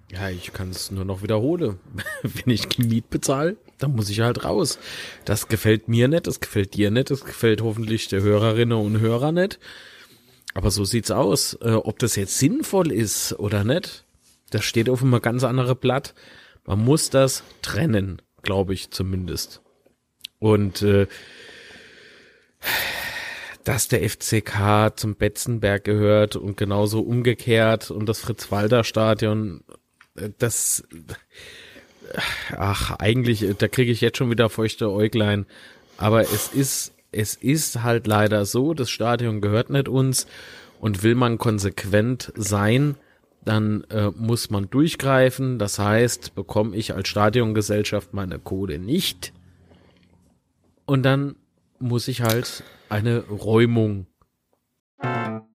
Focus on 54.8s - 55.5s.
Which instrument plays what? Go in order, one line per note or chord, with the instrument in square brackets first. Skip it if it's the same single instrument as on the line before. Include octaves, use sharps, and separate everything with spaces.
[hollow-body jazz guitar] B2 [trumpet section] C#4 F#4 A4 C5 F5
[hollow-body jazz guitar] A#2
A2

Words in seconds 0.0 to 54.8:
Ja, ich kann es nur noch wiederholen. Wenn ich Miet bezahle, dann muss ich halt raus. Das gefällt mir nicht, das gefällt dir nicht, das gefällt hoffentlich der Hörerinnen und Hörer nicht. Aber so sieht's aus. Äh, ob das jetzt sinnvoll ist oder nicht, das steht auf einem ganz anderen Blatt. Man muss das trennen, glaube ich zumindest. Und äh, dass der FCK zum Betzenberg gehört und genauso umgekehrt und das Fritz-Walter-Stadion, das, ach, eigentlich, äh, da kriege ich jetzt schon wieder feuchte Äuglein. Aber es ist, es ist halt leider so, das Stadion gehört nicht uns und will man konsequent sein, dann äh, muss man durchgreifen. Das heißt, bekomme ich als Stadiongesellschaft meine Kohle nicht. Und dann muss ich halt eine Räumung